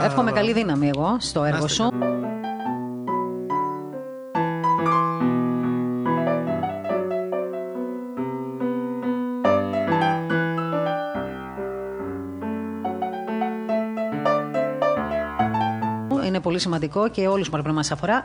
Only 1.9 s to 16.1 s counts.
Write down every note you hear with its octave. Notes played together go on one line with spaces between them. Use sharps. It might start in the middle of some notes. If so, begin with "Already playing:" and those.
Already playing: B2 G3
D5
A3 E5
G5
G5
B2 A5
F#3 B5
D3 B5
C4
E3 A5
B5
E3
D6
C6
B2
B2
E3 B5
E5
D5
G2 E5
F#5
E5
E5
F#3 D5
E5
C4 D5
E5
B3
C3
B3
B3
G2 D5
E5
E3 A5
G5
E3 F#6
E6
D4
G5
C2
G3
F#2
A3
F#3 F#5
F#5
G5
A3
F#5
A3 E5
E5
D3
D5
C4 E5
D5
D2
E5
A2 F#5
A5
G5
A2 A5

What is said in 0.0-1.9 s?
Εύχομαι καλή δύναμη εγώ στο έργο είστε σου.